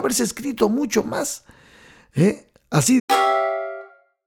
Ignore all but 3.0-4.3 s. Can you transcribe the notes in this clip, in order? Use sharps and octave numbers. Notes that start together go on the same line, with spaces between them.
G4 C#5 E5 F5